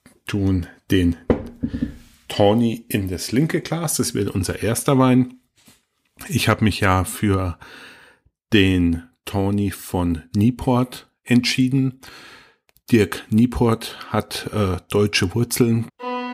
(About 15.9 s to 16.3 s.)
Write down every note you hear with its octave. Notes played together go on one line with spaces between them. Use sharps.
B3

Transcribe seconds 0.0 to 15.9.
tun den Tawny in das linke Glas. Das wird unser erster Wein. Ich habe mich ja für den Tawny von Nieport entschieden. Dirk Nieport hat äh, deutsche Wurzeln,